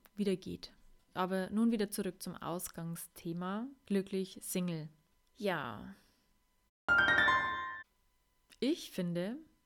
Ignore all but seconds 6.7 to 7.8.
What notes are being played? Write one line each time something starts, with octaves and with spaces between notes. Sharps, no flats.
F6
G6
A#6
A6
C6